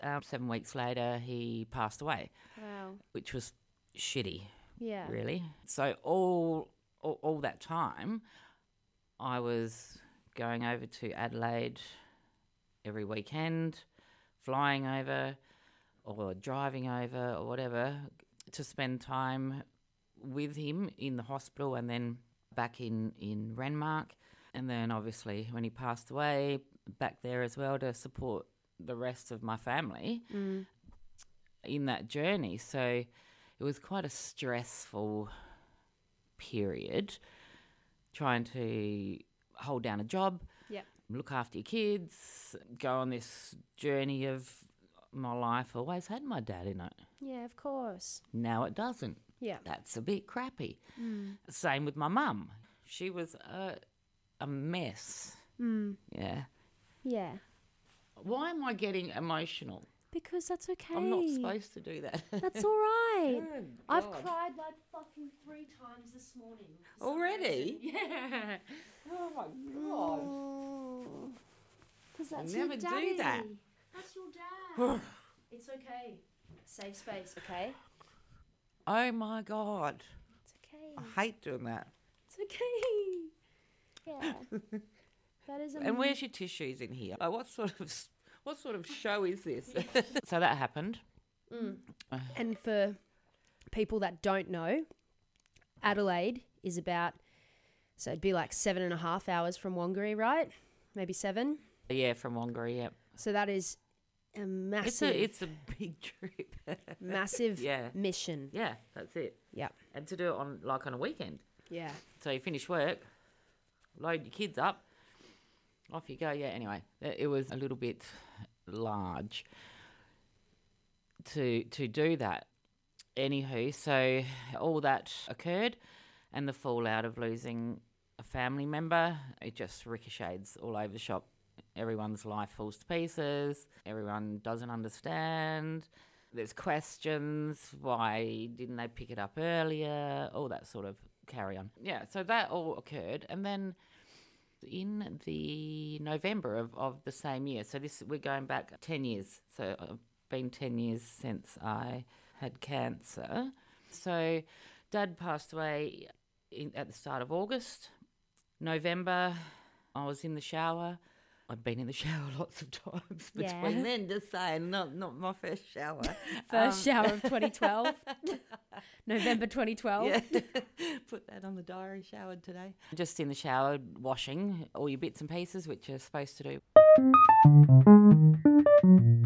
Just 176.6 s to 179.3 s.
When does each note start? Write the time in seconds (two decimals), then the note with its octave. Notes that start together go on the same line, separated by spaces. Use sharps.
176.76 D#5
176.98 C4
177.14 D#6
177.29 A5
177.45 D3
177.69 C3
177.87 G#3
178.11 D#3
178.45 D4
178.66 D5
178.83 F#3
178.99 A#2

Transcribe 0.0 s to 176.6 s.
Um, seven weeks later, he passed away, Wow. which was shitty Yeah. really. So all, all all that time, I was going over to Adelaide every weekend, flying over, or driving over, or whatever, to spend time with him in the hospital, and then back in in Renmark, and then obviously when he passed away, back there as well to support the rest of my family mm. in that journey. So it was quite a stressful period trying to hold down a job, Yep. look after your kids, go on this journey of my life. Always had my dad in it. Yeah, of course. Now it doesn't. Yeah. That's a bit crappy. Mm. Same with my mum. She was a, a mess. Mm. Yeah. Yeah. Why am I getting emotional? Because that's okay. I'm not supposed to do that. That's all right. Oh, I've God. cried like fucking three times this morning. Already? Yeah. Oh my god. Mm. Because that's never your do daddy. that. That's your dad. it's okay. Safe space, okay? Oh my god. It's okay. I hate doing that. It's okay. Yeah. that is And where's your tissues in here? Oh, what sort of what sort of show is this? so that happened. Mm. Uh. And for people that don't know, Adelaide is about, so it'd be like seven and a half hours from Wangary, right? Maybe seven. Yeah, from Wangary. Yep. So that is a It's massive, a it's a big trip. massive Yeah. mission. yeah, that's it. Yep. And to do it on like on a weekend. Yeah. So you finish work, load your kids up, off you go. Yeah. Anyway, it was a little bit large to to do that. Anywho, so all that occurred, and the fallout of losing a family member, it just ricochets all over the shop. Everyone's life falls to pieces. Everyone doesn't understand. There's questions. Why didn't they pick it up earlier? All that sort of carry on. Yeah, so that all occurred. And then in the November of, of the same year, so this we're going back 10 years. So uh, been 10 years since I had cancer. So, dad passed away in, at the start of August. November, I was in the shower. I've been in the shower lots of times between Yeah. then, just saying, not, not my first shower. First shower of 2012, November 2012. Yeah. Put that on the diary, showered today. Just in the shower, washing all your bits and pieces, which you're supposed to do